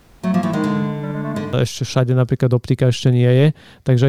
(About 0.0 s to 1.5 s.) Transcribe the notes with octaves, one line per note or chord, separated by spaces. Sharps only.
F#3 A3
F3 A#3
E3 A3
D#3 G#3
D3
G3
G#3
A3
G#3
D3